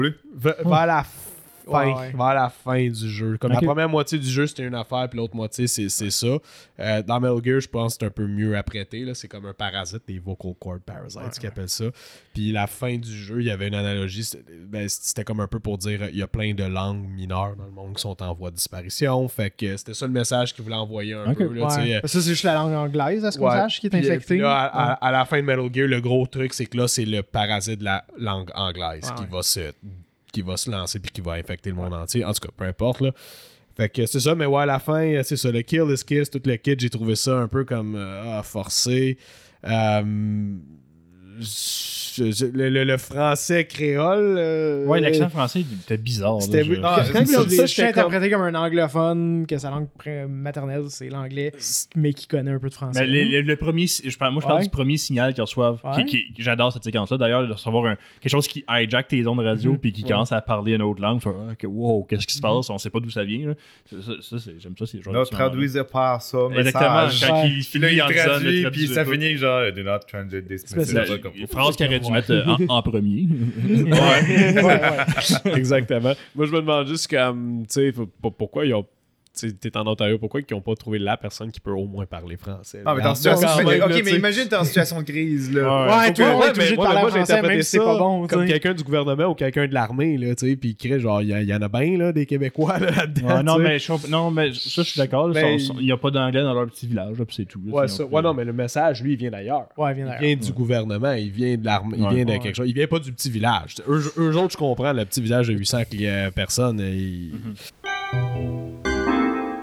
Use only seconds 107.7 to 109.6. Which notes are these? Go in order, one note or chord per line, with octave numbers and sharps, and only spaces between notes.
G4 F#5 G5
B2
E2
C2 G#3 G4 D6 F#6 C7
A#3 C4 D#4 E4 G#4 A4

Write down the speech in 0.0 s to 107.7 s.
plus. V- vers la fin, Ouais, ouais. vers la fin du jeu. Comme la première moitié du jeu, c'était une affaire, puis l'autre moitié, c'est ça. Euh, dans Metal Gear, je pense que c'est un peu mieux apprêté. C'est comme un parasite, des vocal cord parasites, qu'ils appellent ça. Puis la fin du jeu, il y avait une analogie. C'était ben, c'était comme un peu pour dire il y a plein de langues mineures dans le monde qui sont en voie de disparition. Fait que c'était ça le message qu'il voulait envoyer un peu. Là, ouais. Ça, c'est juste la langue anglaise, à ce qu'on Ouais. sache, qui est euh, infectée? à, à- à la fin de Metal Gear, le gros truc, c'est que là, c'est le parasite de la langue anglaise Ouais, qui, ouais. va se, qui va se lancer puis qui va infecter le monde entier. En tout cas, peu importe. Là. Fait que c'est ça, mais ouais, à la fin, euh, c'est ça, le kill is kiss, tout le kit, j'ai trouvé ça un peu comme euh, ah, forcé. Euh, le, le- le français créole. euh, Ouais, l'accent français il était bizarre. C'était- je- Ah, comme- interprété comme un anglophone, que sa langue maternelle, c'est l'anglais, mais qui connaît un peu de français. Mais le, le- le premier, je parle, moi, je parle Ouais. du premier signal qu'ils reçoivent. Ouais. qui- qui- J'adore cette séquence-là. D'ailleurs, de recevoir un- quelque chose qui hijack tes ondes radio Mhm. puis qui Ouais. commence à parler une autre langue. tu fais, Ah, wow, qu'est-ce qui se passe? On sait pas d'où ça vient. J'aime ça. c'est genre Ne traduisez pas ça, Exactement. Quand Ouais. il finit il en traduit, puis ça finit genre, do not translate this message. Comme- phrase qu'il aurait dû mettre euh, en, en premier. Ouais, ouais. Exactement. Moi, je me demande juste comme, tu sais, pourquoi ils ont. Tu tu t'es en Ontario, pourquoi ils n'ont pas trouvé la personne qui peut au moins parler français? Ah, mais t'es en situation- quand mais- même, ok, là, mais tu imagine t'es en situation de crise, là. Ouais. Monde Ouais, de ouais, parler mais moi, français, j'interprétais même si c'est ça pas bon. Comme tu quelqu'un du gouvernement ou quelqu'un de l'armée, là, tu sais, puis il crée, genre, il y, il en a bien, là, des Québécois, là, là-dedans. Ouais, non, tu mais je non, mais ça, je suis d'accord. Ben, Il n'y a pas d'anglais dans leur petit village, là, puis c'est tout. là, Ouais, ça. ouais, non, mais le message, lui, il vient d'ailleurs. Ouais, viens Il d'ailleurs. vient du gouvernement, il vient de l'armée, il vient de quelque chose. Il vient pas du petit village. Eux, autres, je comprends, le petit village de 800 cli- euh, personnes, il-